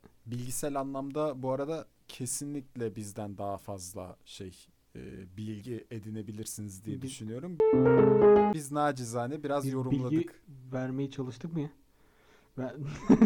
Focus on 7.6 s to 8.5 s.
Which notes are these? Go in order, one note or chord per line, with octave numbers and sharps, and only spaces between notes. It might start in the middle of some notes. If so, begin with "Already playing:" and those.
Already playing: A4
C3
A#4
G#3 A4
G#3 G#4
G#4